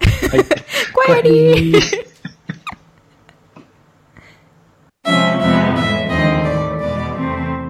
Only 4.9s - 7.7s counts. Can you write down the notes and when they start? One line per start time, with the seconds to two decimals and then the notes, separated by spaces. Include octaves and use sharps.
5.05 C3 F3 G#3 C#4 E5
5.39 F2 C3 F3 G#3 B3 E5
5.75 A2 E3 G#3 E5
6.09 D#2 D3 F3 G#3 C4 D#5
6.44 A2 E3 A3 D5
6.78 E2 B2 G#3 B3 D5
7.13 E2 C3 E3 A3 C4